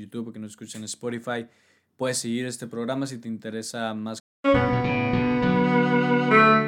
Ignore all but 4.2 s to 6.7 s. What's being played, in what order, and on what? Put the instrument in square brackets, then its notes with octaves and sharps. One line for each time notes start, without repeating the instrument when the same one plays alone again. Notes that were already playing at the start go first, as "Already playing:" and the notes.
[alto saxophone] C#4
[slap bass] G2 B2 [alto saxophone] B3
[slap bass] B2
A2 C#3
B2 D3
D3 F#3
[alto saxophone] A3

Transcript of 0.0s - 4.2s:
YouTube, que nos escuchas en Spotify. Puedes seguir este programa si te interesa más